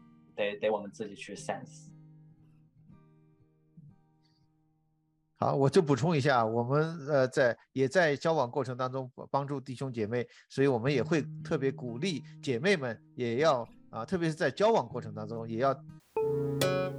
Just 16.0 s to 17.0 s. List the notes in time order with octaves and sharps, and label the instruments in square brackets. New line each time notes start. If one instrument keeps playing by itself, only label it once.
[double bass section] E2 C#3 [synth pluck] A4
[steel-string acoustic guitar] F#3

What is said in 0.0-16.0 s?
得得我们自己去 sense。好，我就补充一下，我们呃在也在交往过程当中帮助弟兄姐妹，所以我们也会特别鼓励姐妹们也要啊，特别是在交往过程当中也要